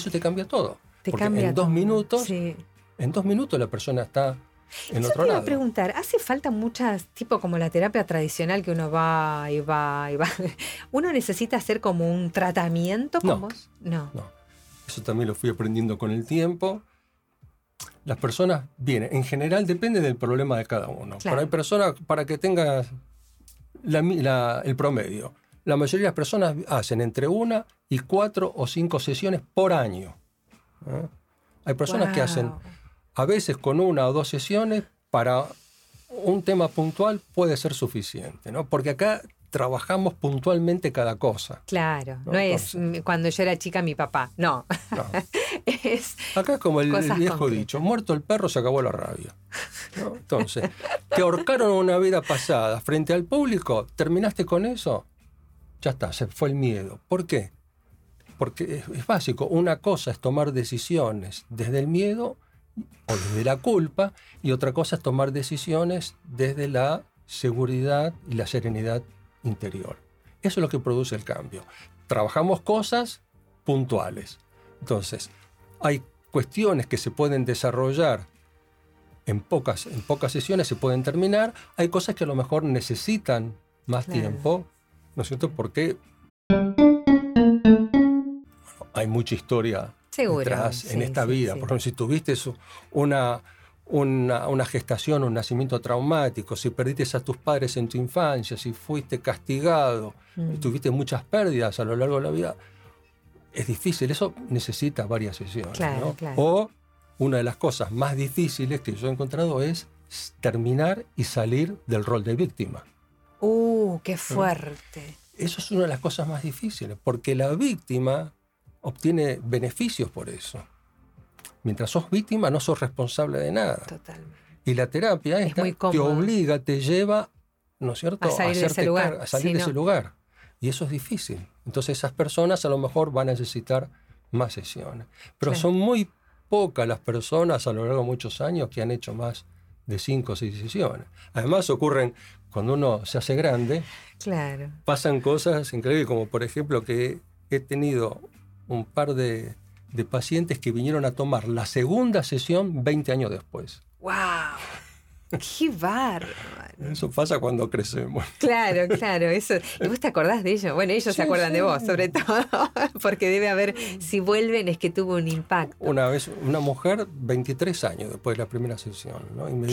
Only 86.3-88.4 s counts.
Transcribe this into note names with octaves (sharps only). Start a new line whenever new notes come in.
G3
D4
C#4
A#3
A3
C#4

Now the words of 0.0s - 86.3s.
eso te cambia todo. Te porque cambia en dos todo. minutos, Sí. en dos minutos la persona está en Yo otro te iba a preguntar, ¿hace falta muchas, tipo como la terapia tradicional que uno va y va y va? ¿Uno necesita hacer como un tratamiento con No. vos? No. No. Eso también lo fui aprendiendo con el tiempo. Las personas vienen, en general depende del problema de cada uno. Claro. Pero hay personas, para que tengas la el promedio, la mayoría de las personas hacen entre una y cuatro o cinco sesiones por año. ¿eh? Hay personas que hacen a veces con una o dos sesiones para un tema puntual puede ser suficiente, ¿no? Porque acá trabajamos puntualmente cada cosa. Claro, no, No, es cuando yo era chica mi papá, no. No. es Acá es como el, viejo concretas. dicho, muerto el perro se acabó la rabia. ¿no? Entonces, te ahorcaron una vida pasada frente al público, terminaste con eso, ya está, se fue el miedo. ¿Por qué? Porque es, es básico, una cosa es tomar decisiones desde el miedo o desde la culpa y otra cosa es tomar decisiones desde la seguridad y la serenidad interior. Eso es lo que produce el cambio. Trabajamos cosas puntuales. Entonces, hay cuestiones que se pueden desarrollar en pocas, en pocas sesiones, se pueden terminar. Hay cosas que a lo mejor necesitan más Claro. tiempo, ¿no es cierto? Porque